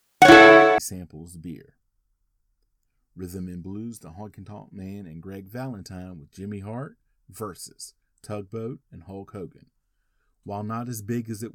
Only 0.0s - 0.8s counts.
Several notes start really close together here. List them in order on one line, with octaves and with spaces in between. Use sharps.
F#5 C#5 E4 A4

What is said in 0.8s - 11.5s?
samples beer. Rhythm and Blues, the Honky Man, and Greg Valentine with Jimmy Hart versus Tugboat, and Hulk Hogan. While not as big as it